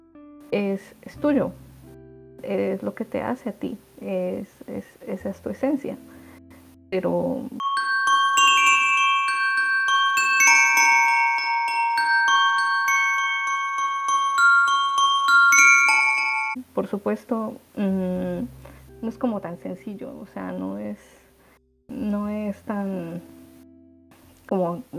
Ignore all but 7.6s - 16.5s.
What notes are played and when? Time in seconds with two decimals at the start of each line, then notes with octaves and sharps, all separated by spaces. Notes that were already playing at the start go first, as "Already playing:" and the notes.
Already playing: C#6
7.77 G6
8.07 C#6
8.37 C#6 F7
8.47 E7
8.57 D7
8.67 C#6 E7
8.97 C#6
9.28 G6
9.57 G6
9.88 C#6
10.17 G6 E7
10.40 C#7
10.47 A#5 D7
10.77 A#5 C#7
11.08 A#5
11.38 A#5
11.68 A#5
11.98 G6
12.28 C#6
12.58 G6
12.88 C#6 C#7
13.18 C#6
13.47 C#6
13.78 C#6
14.08 C#6
14.38 F6
14.68 C#6
14.98 C#6
15.28 F6
15.52 C#7
15.58 F6 D7
15.89 A5
16.18 A5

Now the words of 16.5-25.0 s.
por supuesto mm, no es como tan sencillo, o sea, no es, no es tan como